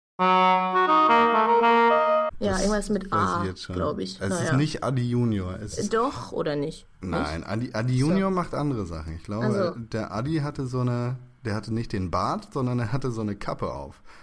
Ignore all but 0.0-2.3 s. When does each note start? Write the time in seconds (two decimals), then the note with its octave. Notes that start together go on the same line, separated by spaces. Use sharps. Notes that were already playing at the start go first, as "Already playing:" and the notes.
0.20 F#3
0.75 F#4
0.88 D#4
1.09 A#3
1.34 A3
1.48 A#4
1.62 A#3
1.90 D#5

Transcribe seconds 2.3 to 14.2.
Ja, irgendwas mit A, ich jetzt schon. glaub ich. Es ist Naja. nicht Adi Junior. Es ist, Doch, oder nicht? nein, Adi, Adi Junior macht andere Sachen. Ich glaube, Also. der Adi hatte so eine, der hatte nicht den Bart, sondern er hatte so eine Kappe auf.